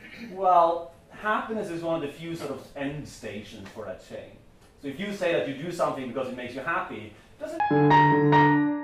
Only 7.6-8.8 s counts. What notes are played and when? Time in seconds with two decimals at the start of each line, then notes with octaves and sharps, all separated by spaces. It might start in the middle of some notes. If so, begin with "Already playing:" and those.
Already playing: G#5 G#6
7.71 D3
7.90 D3 A#5 A#6
8.12 D3
8.32 D4 A#5 A#6